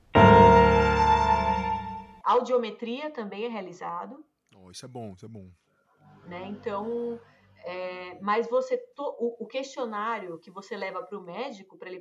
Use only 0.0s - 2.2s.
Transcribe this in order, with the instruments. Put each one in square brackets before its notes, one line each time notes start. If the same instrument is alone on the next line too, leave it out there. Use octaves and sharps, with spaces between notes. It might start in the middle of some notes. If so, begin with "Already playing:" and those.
[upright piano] D2 [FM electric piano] G#2 F#3 G3 [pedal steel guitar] A#4 [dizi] A5